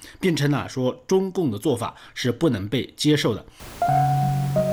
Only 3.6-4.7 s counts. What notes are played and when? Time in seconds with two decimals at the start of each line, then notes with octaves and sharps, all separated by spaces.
3.82 F5
3.88 C#3 F#5
4.22 F#3
4.56 F#3 D#5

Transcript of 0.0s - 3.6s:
并称呢说中共的做法是不能被接受的。